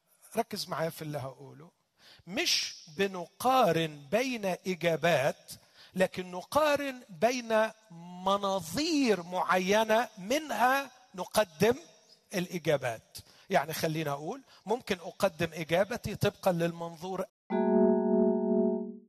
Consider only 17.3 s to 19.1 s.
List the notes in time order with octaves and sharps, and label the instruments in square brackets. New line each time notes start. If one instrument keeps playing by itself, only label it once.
[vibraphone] G3 A3 A#3 F#4 G#4 E5